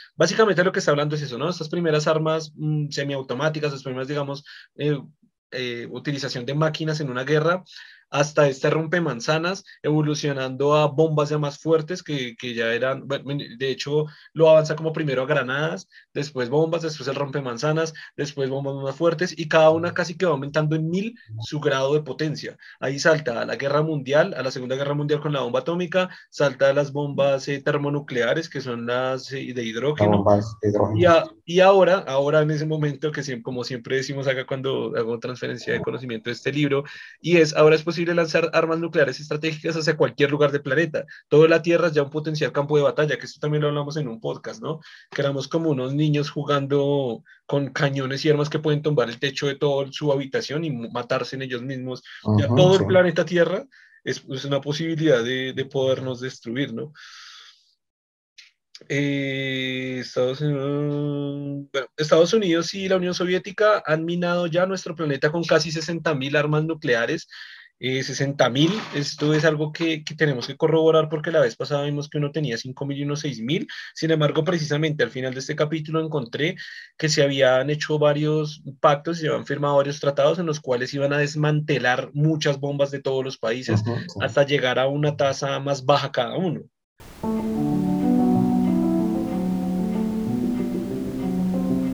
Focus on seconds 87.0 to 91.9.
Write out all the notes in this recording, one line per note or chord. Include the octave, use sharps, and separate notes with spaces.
A3
A3
D3
F#3
D4
B3
F#3
B2
F#3
E4
E4
A3
C4
F#3
C4
F#3
A3
A3
A3
B2
G3
G3
G3
C3
C3
F#3
F#3
C4
C3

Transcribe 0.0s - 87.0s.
Básicamente lo que está hablando es eso, ¿no? Estas primeras armas mm, semiautomáticas, las primeras, digamos, eh, eh, utilización de máquinas en una guerra, hasta este rompemanzanas, evolucionando a bombas ya más fuertes que, que ya eran, de hecho, lo avanza como primero a granadas, después bombas, después el rompemanzanas, después bombas más fuertes, y cada una casi que va aumentando en mil su grado de potencia. Ahí salta a la guerra mundial, a la Segunda Guerra Mundial con la bomba atómica, salta a las bombas eh, termonucleares, que son las eh, de hidrógeno. Y, y, ahora, ahora en ese momento, que siempre, como siempre decimos acá cuando hago transferencia de conocimiento de este libro, y es, ahora es posible lanzar armas nucleares estratégicas hacia cualquier lugar del planeta. Toda la Tierra es ya un potencial campo de batalla, que esto también lo hablamos en un podcast, ¿no? Que éramos como unos niños jugando con cañones y armas que pueden tumbar el techo de toda su habitación y matarse en ellos mismos. ya todo el planeta Tierra es, es una posibilidad de, de, podernos destruir, ¿no? Eh, Estados, Unidos, bueno, Estados Unidos y la Unión Soviética han minado ya nuestro planeta con casi 60.000 armas nucleares eh, 60 mil, esto es algo que, que, tenemos que corroborar porque la vez pasada vimos que uno tenía 5 mil y uno 6 mil, sin embargo precisamente al final de este capítulo encontré que se habían hecho varios pactos y se habían firmado varios tratados en los cuales iban a desmantelar muchas bombas de todos los países hasta llegar a una tasa más baja cada uno.